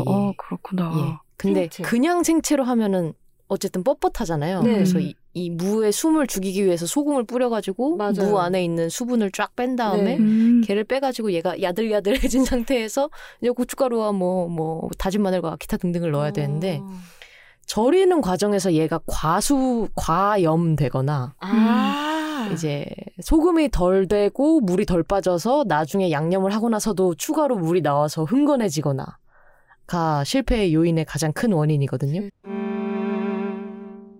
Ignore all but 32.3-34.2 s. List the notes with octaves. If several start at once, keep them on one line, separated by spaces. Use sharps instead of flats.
G3 A3